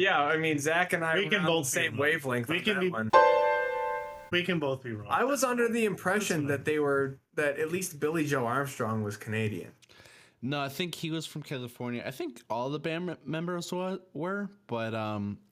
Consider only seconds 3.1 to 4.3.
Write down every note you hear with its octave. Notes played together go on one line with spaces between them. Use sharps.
B4 C5 D5 A5 C6